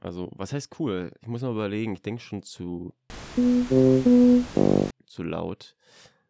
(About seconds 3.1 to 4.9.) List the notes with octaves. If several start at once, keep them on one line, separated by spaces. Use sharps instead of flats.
B3
C3
B3
G1